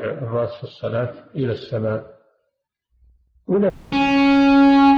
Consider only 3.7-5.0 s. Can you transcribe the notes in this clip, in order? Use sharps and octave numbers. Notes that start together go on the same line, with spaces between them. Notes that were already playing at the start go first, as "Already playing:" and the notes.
C#4